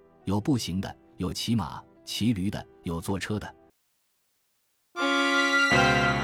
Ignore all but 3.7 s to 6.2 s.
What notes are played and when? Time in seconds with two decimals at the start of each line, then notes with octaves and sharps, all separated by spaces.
4.97 C#4 F4 D6 F6 B6
5.71 C#2 B2 C5 F5 G5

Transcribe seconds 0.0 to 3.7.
有步行的，有骑马、骑驴的，有坐车的，